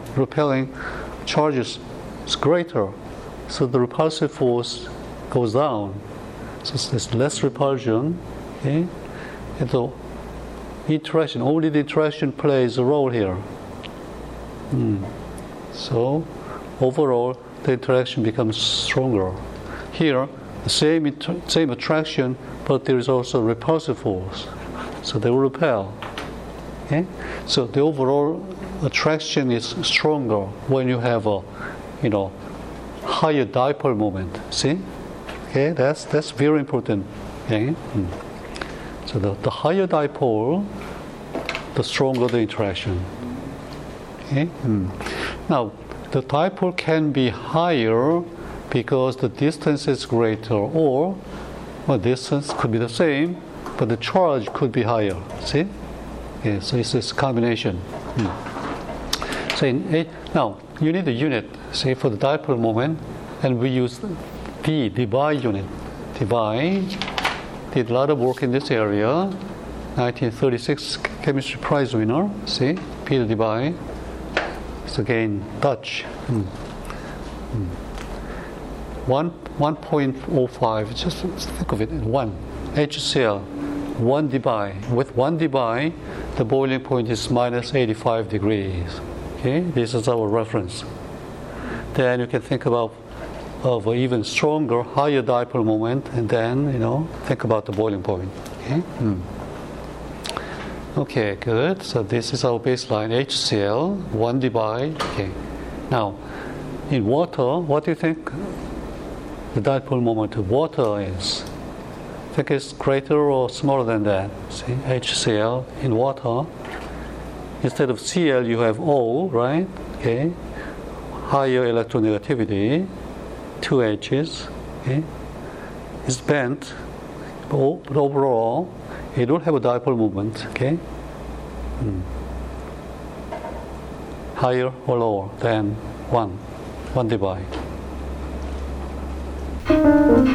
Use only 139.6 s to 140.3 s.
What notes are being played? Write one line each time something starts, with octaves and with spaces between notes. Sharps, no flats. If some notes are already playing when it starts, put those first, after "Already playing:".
D#4
D4
A#3
C4